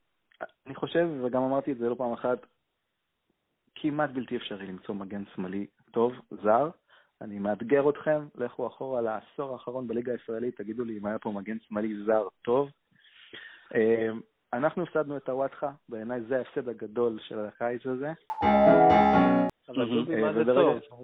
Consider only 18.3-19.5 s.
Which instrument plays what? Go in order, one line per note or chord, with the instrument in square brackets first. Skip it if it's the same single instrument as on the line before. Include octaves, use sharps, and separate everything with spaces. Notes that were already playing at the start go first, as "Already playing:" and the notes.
Already playing: [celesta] A5
[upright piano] C#2 [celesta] G#5
[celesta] D#5
[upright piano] C#3 E3 [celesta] E5
[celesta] F#5
[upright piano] C#2 [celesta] G#5
[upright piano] B2 F#3 C#4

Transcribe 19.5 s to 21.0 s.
אבל דובי, מה זה טוב?